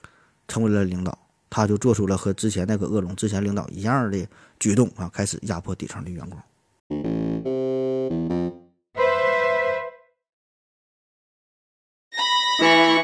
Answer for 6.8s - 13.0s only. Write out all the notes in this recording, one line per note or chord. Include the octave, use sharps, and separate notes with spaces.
D2
A1
C3
E2
F2
B4 C5 E5
B5 A#6
E3 E4 C#6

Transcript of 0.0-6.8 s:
成为了领导，他就做出了和之前那个恶龙之前领导一样的举动啊，开始压迫底层的员工，